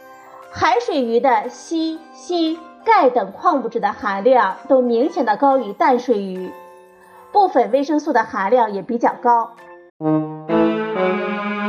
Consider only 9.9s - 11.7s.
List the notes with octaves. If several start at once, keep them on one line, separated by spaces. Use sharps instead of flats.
D#3
E3 A3
F#3 G#3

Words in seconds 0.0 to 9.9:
海水鱼的硒、锌、钙等矿物质的含量都明显的高于淡水鱼，部分维生素的含量也比较高。